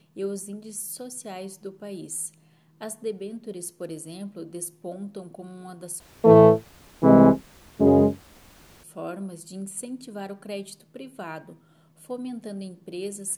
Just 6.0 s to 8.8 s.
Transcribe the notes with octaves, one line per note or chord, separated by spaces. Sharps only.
A2 E3 A3
C2 C3 E3 G#3
F#2 C#3 G#3